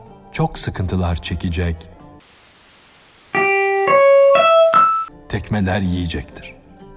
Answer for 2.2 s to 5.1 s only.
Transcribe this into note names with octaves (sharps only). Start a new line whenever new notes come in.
G4
C#5
E5
E6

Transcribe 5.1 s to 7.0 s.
tekmeler yiyecektir.